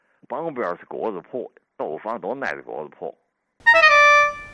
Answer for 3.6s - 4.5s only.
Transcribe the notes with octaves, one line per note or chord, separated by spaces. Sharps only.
A#5
E5
D#5
D5